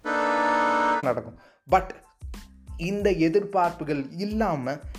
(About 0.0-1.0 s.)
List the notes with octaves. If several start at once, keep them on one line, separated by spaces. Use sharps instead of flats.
A#3 D4 D#4 A4 B4